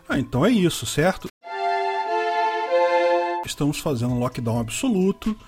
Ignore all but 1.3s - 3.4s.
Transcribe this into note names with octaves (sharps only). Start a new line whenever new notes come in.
G4 F5 A5
F4 A4 F5 A5
F4 C5 A5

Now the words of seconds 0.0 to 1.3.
Ah, então é isso, certo?